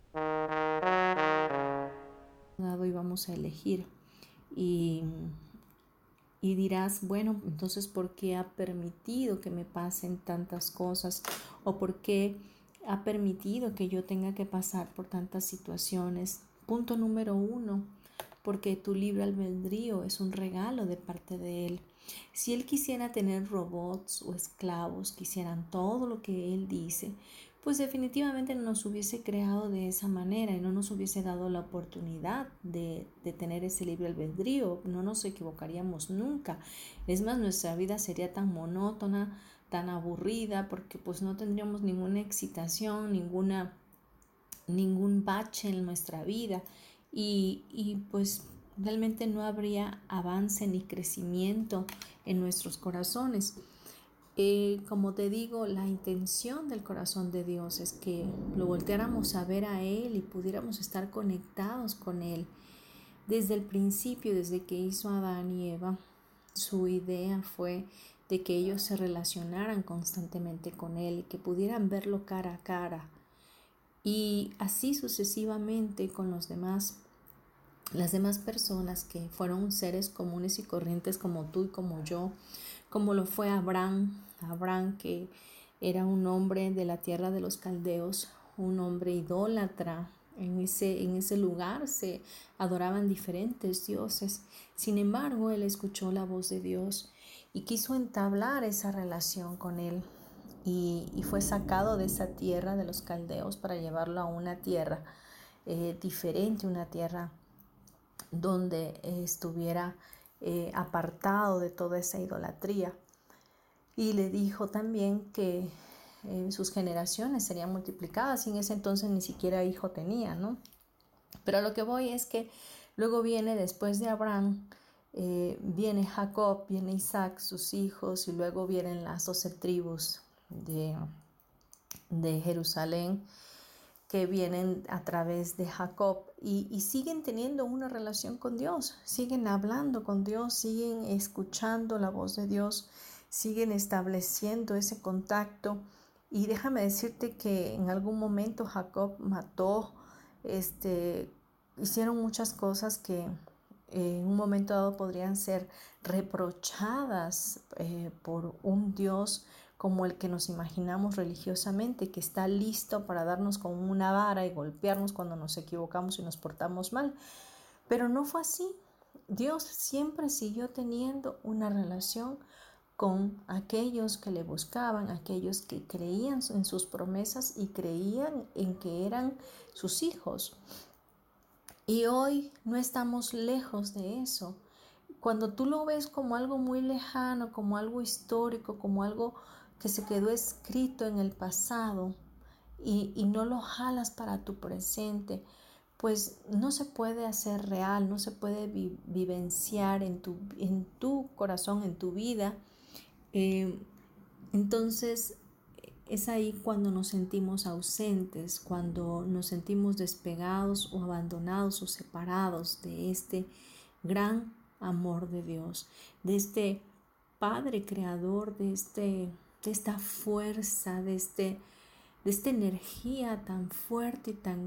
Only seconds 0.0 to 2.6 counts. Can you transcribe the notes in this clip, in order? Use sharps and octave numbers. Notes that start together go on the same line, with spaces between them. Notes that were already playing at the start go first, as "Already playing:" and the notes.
D#3
D#3
F#3
D#3
C#3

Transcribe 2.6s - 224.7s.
dado íbamos a elegir y, dirás, bueno, entonces, ¿por qué ha permitido que me pasen tantas cosas? ¿O por qué ha permitido que yo tenga que pasar por tantas situaciones? Punto número uno, porque tu libre albedrío es un regalo de parte de Él. Si Él quisiera tener robots o esclavos que hicieran todo lo que Él dice, pues definitivamente no nos hubiese creado de esa manera y no nos hubiese dado la oportunidad de, tener ese libre albedrío, no nos equivocaríamos nunca. Es más, nuestra vida sería tan monótona, tan aburrida, porque pues no tendríamos ninguna excitación, ninguna, ningún bache en nuestra vida y, y pues realmente no habría avance ni crecimiento en nuestros corazones. Eh, como te digo, la intención del corazón de Dios es que lo volteáramos a ver a Él y pudiéramos estar conectados con Él. Desde el principio, desde que hizo Adán y Eva, su idea fue de que ellos se relacionaran constantemente con Él y que pudieran verlo cara a cara. Y así sucesivamente con los demás, las demás personas que fueron seres comunes y corrientes como tú y como yo, como lo fue Abraham, Abraham que era un hombre de la tierra de los caldeos, un hombre idólatra. En ese, en ese lugar se adoraban diferentes dioses. Sin embargo, él escuchó la voz de Dios y quiso entablar esa relación con él. Y, fue sacado de esa tierra de los caldeos para llevarlo a una tierra eh, diferente, una tierra donde estuviera eh, apartado de toda esa idolatría. Y le dijo también que eh, sus generaciones serían multiplicadas y en ese entonces ni siquiera hijo tenía, ¿no? Pero lo que voy es que luego viene después de Abraham, eh, viene Jacob, viene Isaac, sus hijos, y luego vienen las doce tribus de, de Jerusalén que vienen a través de Jacob y, siguen teniendo una relación con Dios, siguen hablando con Dios, siguen escuchando la voz de Dios, siguen estableciendo ese contacto. Y déjame decirte que en algún momento Jacob mató, este, hicieron muchas cosas que en un momento dado podrían ser reprochadas eh, por un Dios como el que nos imaginamos religiosamente, que está listo para darnos con una vara y golpearnos cuando nos equivocamos y nos portamos mal. Pero no fue así. Dios siempre siguió teniendo una relación con aquellos que le buscaban, aquellos que creían en sus promesas y creían en que eran sus hijos. Y hoy no estamos lejos de eso. Cuando tú lo ves como algo muy lejano, como algo histórico, como algo que se quedó escrito en el pasado y, no lo jalas para tu presente, pues no se puede hacer real, no se puede vivenciar en tu, en tu corazón, en tu vida. Eh, entonces es ahí cuando nos sentimos ausentes, cuando nos sentimos despegados o abandonados o separados de este gran amor de Dios, de este Padre creador, de este de esta fuerza, de, este, de esta energía tan fuerte y tan